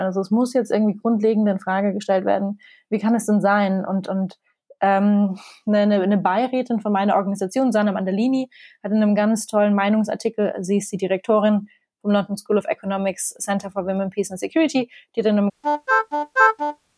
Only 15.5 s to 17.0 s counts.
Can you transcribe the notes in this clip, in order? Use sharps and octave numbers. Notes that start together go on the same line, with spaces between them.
D4
A4 C5
D4
A4 C5
D4